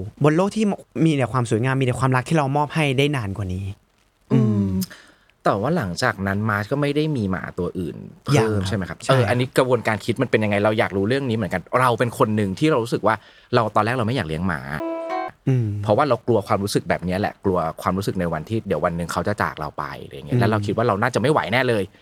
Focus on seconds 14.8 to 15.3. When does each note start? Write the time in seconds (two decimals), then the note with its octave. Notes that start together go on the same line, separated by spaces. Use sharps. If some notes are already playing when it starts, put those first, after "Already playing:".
Already playing: E4 C5
15.10 F#4 C5 G5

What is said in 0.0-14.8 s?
บนโลกที่มีแต่ความสวยงามมีแต่ความรักที่เรามอบให้ได้นานกว่านี้อืมแต่ว่าหลังจากนั้นมาร์ชก็ไม่ได้มีหมาตัวอื่นยังเพิ่มครับใช่ไหมครับใช่เอออันนี้กระบวนการคิดมันเป็นยังไงเราอยากรู้เรื่องนี้เหมือนกัน เราเป็นคนหนึ่งที่เรารู้สึกว่าเราตอนแรกเราไม่อยากเลี้ยงหมา